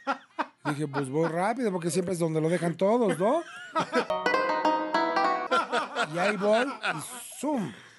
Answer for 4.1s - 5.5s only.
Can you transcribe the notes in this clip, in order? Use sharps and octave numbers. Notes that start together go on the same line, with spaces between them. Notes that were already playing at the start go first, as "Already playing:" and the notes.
Already playing: F#3 D#5
B4
C5
D#4
D#4
B3 E4
G4
F#4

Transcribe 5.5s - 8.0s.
y ahí voy y ¡zum!